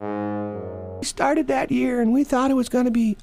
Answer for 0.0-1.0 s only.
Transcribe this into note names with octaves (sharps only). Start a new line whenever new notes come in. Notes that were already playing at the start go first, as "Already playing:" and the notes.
Already playing: G#2
F#2